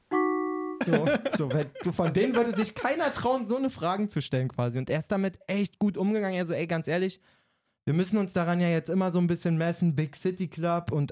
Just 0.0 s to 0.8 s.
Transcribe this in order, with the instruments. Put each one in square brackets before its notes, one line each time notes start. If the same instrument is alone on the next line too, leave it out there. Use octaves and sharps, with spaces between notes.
[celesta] D#4 F#4 F#5 C#6 D6 B6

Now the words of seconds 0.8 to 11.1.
So, so, weil du, von denen würde sich keiner trauen, so eine Fragen zu stellen quasi. Und er ist damit echt gut umgegangen. Er so, ey, ganz ehrlich, wir müssen uns daran ja jetzt immer so ein bisschen messen, Big City Club und